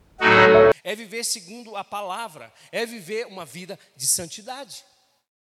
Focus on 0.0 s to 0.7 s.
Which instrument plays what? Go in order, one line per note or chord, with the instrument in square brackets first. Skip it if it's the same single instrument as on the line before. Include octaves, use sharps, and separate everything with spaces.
[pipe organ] A2 F#3 A3 D#4 F#4
[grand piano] A4 C#5
C#5 E5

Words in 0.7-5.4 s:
é viver segundo a palavra, é viver uma vida de santidade.